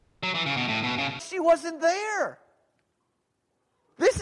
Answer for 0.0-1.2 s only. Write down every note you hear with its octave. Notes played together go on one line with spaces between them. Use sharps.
F#3
E3
C#3
B2
A2
B2
C#3